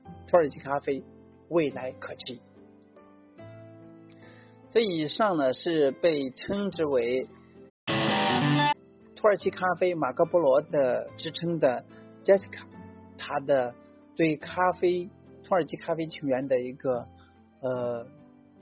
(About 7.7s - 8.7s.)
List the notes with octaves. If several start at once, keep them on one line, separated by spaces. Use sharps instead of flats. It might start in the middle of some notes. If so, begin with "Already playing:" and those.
E2 C#3 G#3 E4 A4 C#5
G#3 G#4 B4 D5 G5 A#5
G2 B3 F#4 A#4
D3
D4 A5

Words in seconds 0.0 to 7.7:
土耳其咖啡。未来可期。这以上呢是被称之为